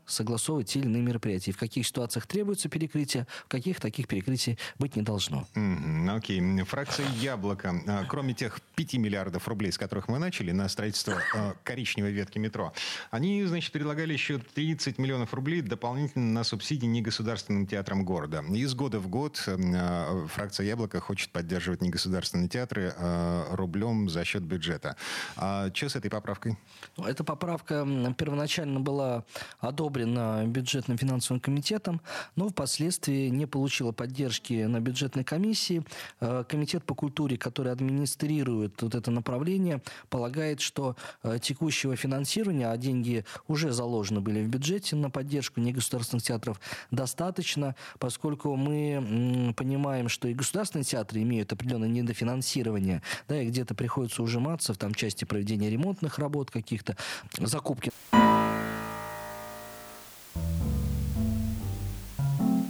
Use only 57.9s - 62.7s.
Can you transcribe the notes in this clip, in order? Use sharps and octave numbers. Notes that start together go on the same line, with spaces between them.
A1 A2 B5
E2
C#2 F#2 A2
D1 G2 A3
F#1 G2
C#3
F#3 A3 C4